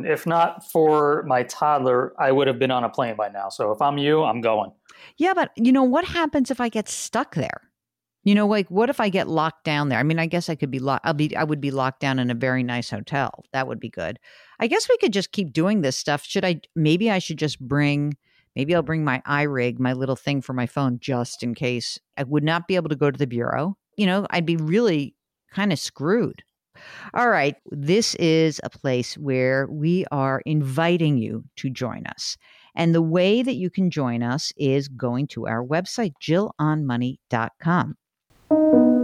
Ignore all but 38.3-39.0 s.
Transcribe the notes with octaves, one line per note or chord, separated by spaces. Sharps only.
D#4
B3